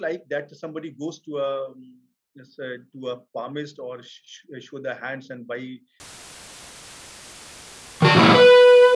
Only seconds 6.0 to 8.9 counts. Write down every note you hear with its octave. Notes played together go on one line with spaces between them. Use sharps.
D#3 F#4
E3 F#3 G#3 A#3 E4
B4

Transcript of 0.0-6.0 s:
like that somebody goes to a um, to a palmist or sh- show the hands and by